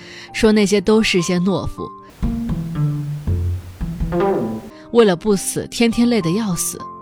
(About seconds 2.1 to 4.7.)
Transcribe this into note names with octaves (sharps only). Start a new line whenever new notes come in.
A#3
E3
D3
F2
E3
E3
F3
G3
A2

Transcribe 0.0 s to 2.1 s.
说那些都是些懦夫，